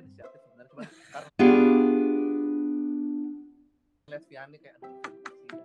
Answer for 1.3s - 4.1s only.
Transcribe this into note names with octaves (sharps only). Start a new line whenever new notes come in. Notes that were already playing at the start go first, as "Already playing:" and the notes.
B3 D4 F4 G4 G#4